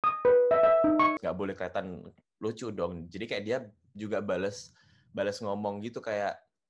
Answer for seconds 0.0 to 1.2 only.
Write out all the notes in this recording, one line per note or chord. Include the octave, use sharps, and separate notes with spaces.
D#6
B4
E5
E5
D#4
C#6